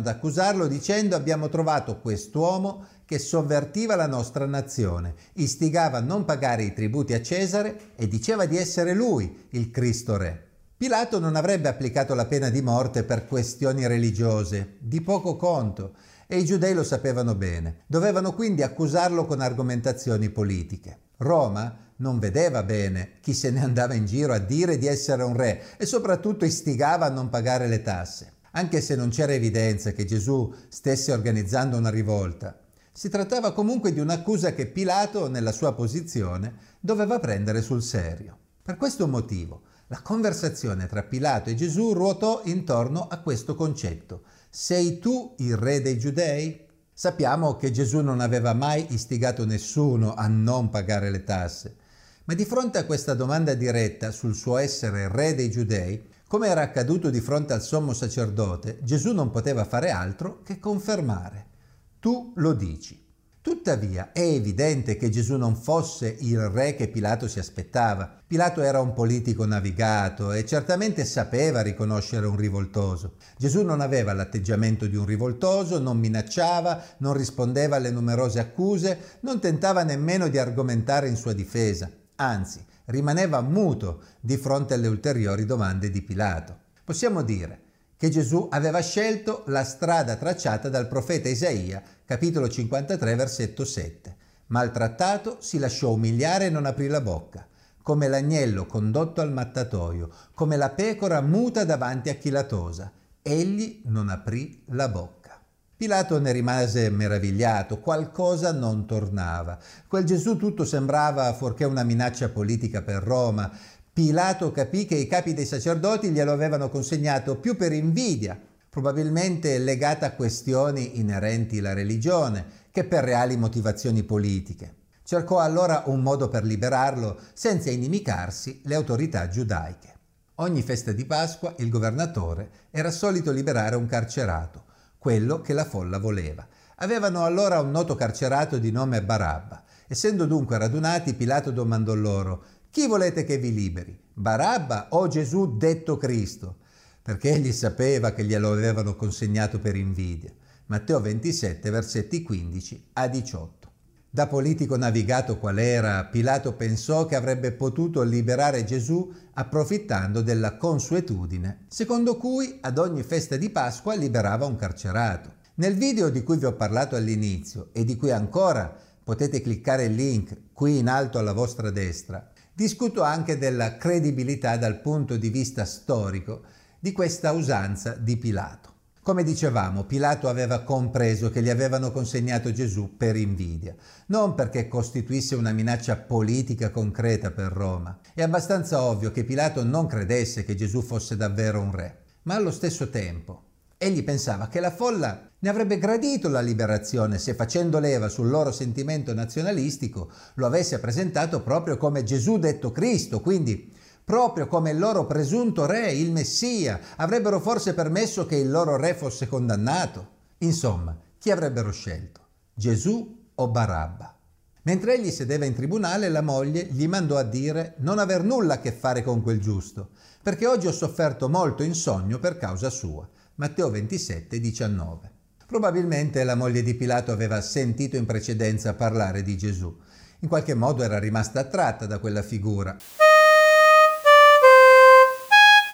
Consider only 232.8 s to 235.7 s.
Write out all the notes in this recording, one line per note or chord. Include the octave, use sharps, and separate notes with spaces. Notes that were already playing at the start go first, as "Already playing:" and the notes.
D#5
D5
C5
G#5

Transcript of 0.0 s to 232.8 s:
ad accusarlo dicendo abbiamo trovato quest'uomo che sovvertiva la nostra nazione, istigava a non pagare i tributi a Cesare e diceva di essere lui il Cristo Re. Pilato non avrebbe applicato la pena di morte per questioni religiose, di poco conto, e i giudei lo sapevano bene. Dovevano quindi accusarlo con argomentazioni politiche. Roma non vedeva bene chi se ne andava in giro a dire di essere un re e soprattutto istigava a non pagare le tasse. Anche se non c'era evidenza che Gesù stesse organizzando una rivolta, si trattava comunque di un'accusa che Pilato, nella sua posizione, doveva prendere sul serio. Per questo motivo, la conversazione tra Pilato e Gesù ruotò intorno a questo concetto. Sei tu il re dei giudei? Sappiamo che Gesù non aveva mai istigato nessuno a non pagare le tasse, ma di fronte a questa domanda diretta sul suo essere re dei giudei, come era accaduto di fronte al sommo sacerdote, Gesù non poteva fare altro che confermare. Tu lo dici. Tuttavia è evidente che Gesù non fosse il re che Pilato si aspettava. Pilato era un politico navigato e certamente sapeva riconoscere un rivoltoso. Gesù non aveva l'atteggiamento di un rivoltoso, non minacciava, non rispondeva alle numerose accuse, non tentava nemmeno di argomentare in sua difesa. Anzi, rimaneva muto di fronte alle ulteriori domande di Pilato. Possiamo dire che Gesù aveva scelto la strada tracciata dal profeta Isaia, capitolo 53, versetto 7. Maltrattato si lasciò umiliare e non aprì la bocca, come l'agnello condotto al mattatoio, come la pecora muta davanti a chi la tosa. Egli non aprì la bocca. Pilato ne rimase meravigliato, qualcosa non tornava. Quel Gesù tutto sembrava fuorché una minaccia politica per Roma. Pilato capì che i capi dei sacerdoti glielo avevano consegnato più per invidia, probabilmente legata a questioni inerenti alla religione, che per reali motivazioni politiche. Cercò allora un modo per liberarlo senza inimicarsi le autorità giudaiche. Ogni festa di Pasqua il governatore era solito liberare un carcerato quello che la folla voleva. Avevano allora un noto carcerato di nome Barabba. Essendo dunque radunati, Pilato domandò loro, chi volete che vi liberi? Barabba o Gesù detto Cristo? Perché egli sapeva che glielo avevano consegnato per invidia. Matteo 27, versetti 15 a 18. Da politico navigato qual era, Pilato pensò che avrebbe potuto liberare Gesù approfittando della consuetudine, secondo cui ad ogni festa di Pasqua liberava un carcerato. Nel video di cui vi ho parlato all'inizio e di cui ancora potete cliccare il link qui in alto alla vostra destra, discuto anche della credibilità dal punto di vista storico di questa usanza di Pilato. Come dicevamo, Pilato aveva compreso che gli avevano consegnato Gesù per invidia, non perché costituisse una minaccia politica concreta per Roma. È abbastanza ovvio che Pilato non credesse che Gesù fosse davvero un re, ma allo stesso tempo Egli pensava che la folla ne avrebbe gradito la liberazione se facendo leva sul loro sentimento nazionalistico lo avesse presentato proprio come Gesù detto Cristo, quindi proprio come il loro presunto re, il Messia, avrebbero forse permesso che il loro re fosse condannato. Insomma, chi avrebbero scelto? Gesù o Barabba? Mentre egli sedeva in tribunale, la moglie gli mandò a dire non aver nulla a che fare con quel giusto, perché oggi ho sofferto molto in sogno per causa sua. Matteo 27, 19. Probabilmente la moglie di Pilato aveva sentito in precedenza parlare di Gesù. In qualche modo era rimasta attratta da quella figura,